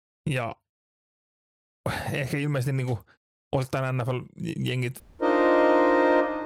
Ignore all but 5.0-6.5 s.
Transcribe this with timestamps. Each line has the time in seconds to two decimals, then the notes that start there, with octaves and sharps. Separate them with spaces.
5.21 D4 D#4 F4 A#4 C5 D#5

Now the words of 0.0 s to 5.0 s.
ja ehkä ilmeisesti niin kuin osittain NFL-jengit